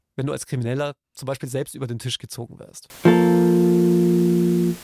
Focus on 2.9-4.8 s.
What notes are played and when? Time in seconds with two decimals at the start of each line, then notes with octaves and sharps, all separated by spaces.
3.05 F3 A#3 A4